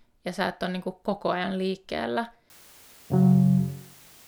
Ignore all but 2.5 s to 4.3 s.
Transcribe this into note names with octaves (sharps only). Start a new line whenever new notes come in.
F#2 C#3 F#3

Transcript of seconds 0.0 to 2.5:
ja sä et ole niin koko ajan liikkeellä,